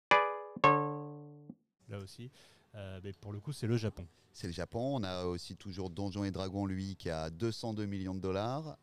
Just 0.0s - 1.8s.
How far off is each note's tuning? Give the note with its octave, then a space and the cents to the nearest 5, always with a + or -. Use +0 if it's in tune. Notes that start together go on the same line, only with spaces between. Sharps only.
G#4 +0 B4 +0 D5 -5
D3 +0 C#5 -30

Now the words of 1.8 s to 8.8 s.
là aussi. Euh, mais pour le coup, c'est le Japon. C'est le Japon. On a aussi toujours Donjons et Dragons, lui, qui a 202 millions de dollars.